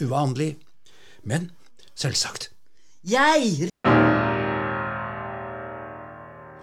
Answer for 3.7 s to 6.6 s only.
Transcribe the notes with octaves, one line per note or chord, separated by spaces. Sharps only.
G#1 D#2 A#2 D#3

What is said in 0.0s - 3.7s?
uvanlig. Men selvsagt. Jeg